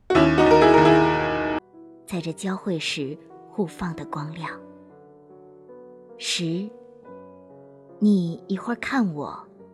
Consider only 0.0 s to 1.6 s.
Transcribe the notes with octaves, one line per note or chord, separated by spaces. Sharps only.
F#4
D#2 C#4 E4
D#4 F#4
D#2 A#4
E4 G#4
D#2 A#4
E4 G#4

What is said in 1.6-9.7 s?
在这交汇时互放的光亮。十，你一会儿看我，